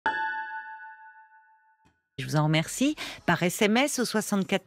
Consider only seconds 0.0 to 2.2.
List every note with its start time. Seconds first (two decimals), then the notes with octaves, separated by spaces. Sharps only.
0.06 A5 F#6 G#6 A6